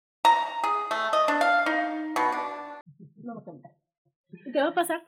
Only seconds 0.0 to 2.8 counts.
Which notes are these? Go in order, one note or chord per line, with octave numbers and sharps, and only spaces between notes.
A#5
G#4
A3
D#5
D4
F5
D#4
B2
D4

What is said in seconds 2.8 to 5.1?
no va a cambiar. ¿Y qué va a pasar?